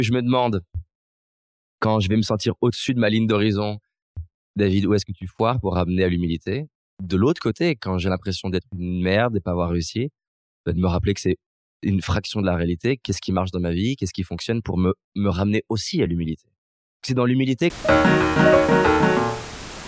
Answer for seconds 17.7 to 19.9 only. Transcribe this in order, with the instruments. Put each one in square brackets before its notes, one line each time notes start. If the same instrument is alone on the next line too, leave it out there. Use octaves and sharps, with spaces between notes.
[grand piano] D#5
[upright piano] D#2 [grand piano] C#5
[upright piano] D#3 F#3
D#2
D#3 F#3
[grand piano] D#5
[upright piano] D#2 [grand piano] C#5
[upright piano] D#3 F#3 [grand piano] A#4
[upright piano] D#2 [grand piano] A4
[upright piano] D#3 F#3
A#2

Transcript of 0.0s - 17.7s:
je me demande quand je vais me sentir au-dessus de ma ligne d'horizon, David, où est-ce que tu foires pour ramener à l'humilité? De l'autre côté, quand j'ai l'impression d'être une merde et pas avoir réussi, bah, de me rappeler que c'est une fraction de la réalité, qu'est-ce qui marche dans ma vie, qu'est-ce qui fonctionne pour me, me ramener aussi à l'humilité. C'est dans l'humilité